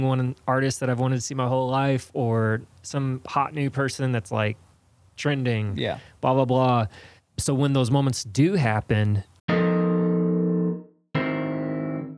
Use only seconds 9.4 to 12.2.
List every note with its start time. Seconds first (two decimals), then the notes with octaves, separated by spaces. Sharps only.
9.49 F3 B3 D#4 A4 A#4 D#5
11.15 D#3 C4 E4 A#4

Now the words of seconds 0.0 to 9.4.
one artist that i've wanted to see my whole life or some hot new person that's like trending Yeah. blah blah blah so when those moments do happen